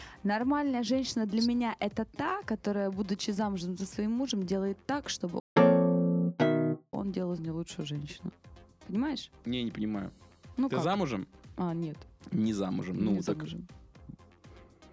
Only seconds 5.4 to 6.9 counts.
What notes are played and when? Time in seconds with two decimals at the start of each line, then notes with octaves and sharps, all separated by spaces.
5.57 F3 A#3 C4 A4 C#5 D5
6.40 B2 D#3 E5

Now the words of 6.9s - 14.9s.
он делал из нее лучшую женщину. Понимаешь? Не, не понимаю. Ну Ты как? замужем? А, нет. Не замужем. Ну, не так замужем.